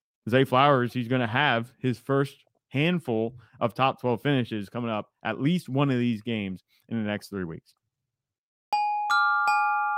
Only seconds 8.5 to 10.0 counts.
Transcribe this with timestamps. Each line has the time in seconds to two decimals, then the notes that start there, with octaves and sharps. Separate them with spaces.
8.73 G#5
9.10 D6 F6
9.48 G#5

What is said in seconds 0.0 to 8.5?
Zay Flowers, he's going to have his first handful of top 12 finishes coming up at least one of these games in the next three weeks.